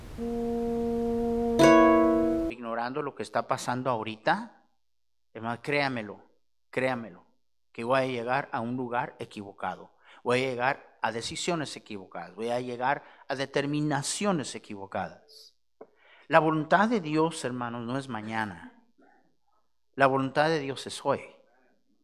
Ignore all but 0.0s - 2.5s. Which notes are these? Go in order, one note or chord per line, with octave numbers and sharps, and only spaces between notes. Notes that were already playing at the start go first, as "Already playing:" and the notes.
A#3
E4 B4 C#5